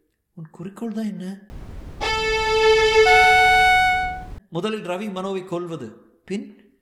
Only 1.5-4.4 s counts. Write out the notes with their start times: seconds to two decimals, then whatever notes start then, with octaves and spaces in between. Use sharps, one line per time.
2.03 A4
3.07 F#5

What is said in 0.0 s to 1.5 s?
உன் குறிக்கோள் தான் என்ன?